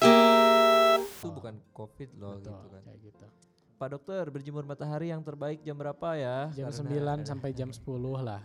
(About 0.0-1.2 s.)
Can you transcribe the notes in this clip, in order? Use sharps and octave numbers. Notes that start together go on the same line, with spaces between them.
A#3 G4 G#4 E5